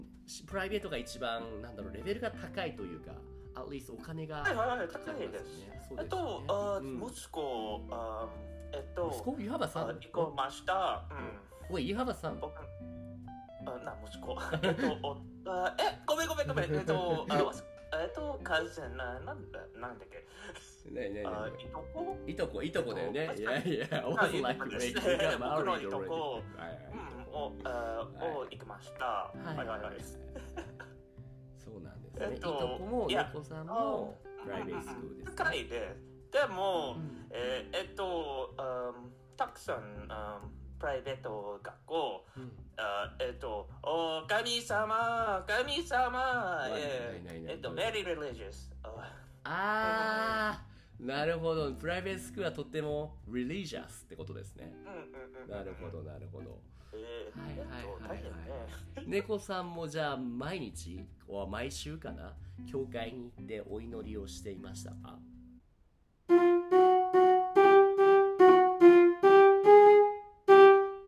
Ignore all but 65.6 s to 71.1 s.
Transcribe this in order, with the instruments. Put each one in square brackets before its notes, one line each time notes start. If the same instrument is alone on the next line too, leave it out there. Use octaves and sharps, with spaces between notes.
[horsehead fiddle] F4
F#4
F#4
G4
G4
F#4
F4
G4
G#4
G4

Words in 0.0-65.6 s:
しプライベートが一番なんだろうレベルが高いというか at least お金がはいはいはい、かか高いですすね。ですよとね、あうん息子、あ えっと、息子 have a あ son? 行こました。うん。Wait, you have a son? 僕あな息子 えっとおあえごめんごめんごめんえっとあえっとカズンななんだなんだっけ？ねえねえねいとこ？いとこ、いとこだよね。いやいや、I あ was い と like, こうんおあお行きました。ははいいはいいはい。いそうなんですね。いえっととこさんもプライベートスクールですね。高いで。でもうん。ええっとあたくさんあ プライベート学校うんあえっと、お神様、神様、えないないないえっと、very religious. ああー、なるほど。プライベートスクールはとっても religious ってことですね。なるほど、なるほど。えーはいはいえっとはいはい。猫さんもじゃあ毎日、は毎週かな、教会に行ってお祈りをしていましたか